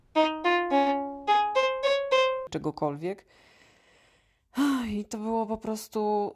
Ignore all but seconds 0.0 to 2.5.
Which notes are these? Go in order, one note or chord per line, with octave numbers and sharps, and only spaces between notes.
D#4
F4
C#4
G#4
C5
C#5
C5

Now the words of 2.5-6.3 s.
czegokolwiek. I to było po prostu